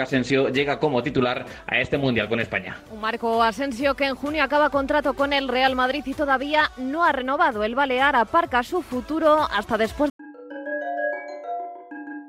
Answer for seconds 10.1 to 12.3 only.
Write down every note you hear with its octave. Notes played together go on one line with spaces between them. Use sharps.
D4
B4
D4 C#5
D4 D5
C#5 F5
C#5 D5
F#4 G#5
F#4 F#5
B4 F5
F#4
F#4
D4
D4